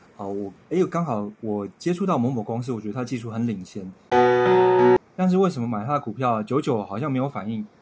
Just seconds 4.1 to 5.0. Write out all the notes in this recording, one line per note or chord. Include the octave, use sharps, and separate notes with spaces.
B2 B3
F#3
B2